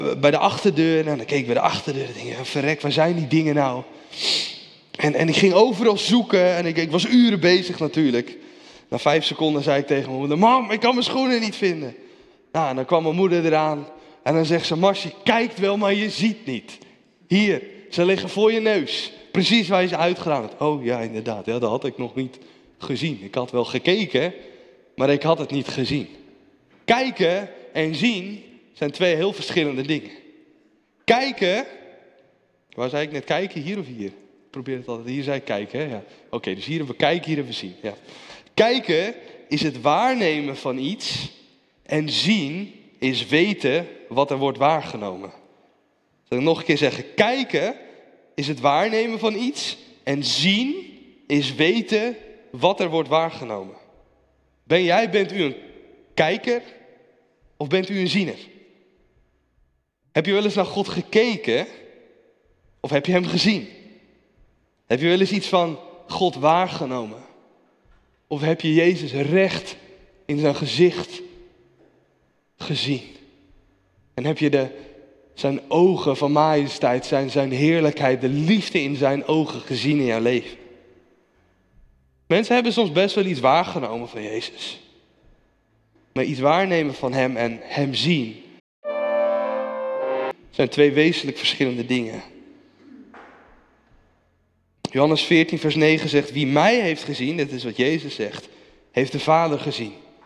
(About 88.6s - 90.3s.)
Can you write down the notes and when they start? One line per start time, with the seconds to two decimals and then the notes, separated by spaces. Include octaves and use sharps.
88.85 A2 A3 C4 D5
89.39 C5
89.94 D2 C3 D#3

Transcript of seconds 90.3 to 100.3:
zijn twee wezenlijk verschillende dingen. Johannes 14, vers 9 zegt: Wie mij heeft gezien, dit is wat Jezus zegt, heeft de Vader gezien.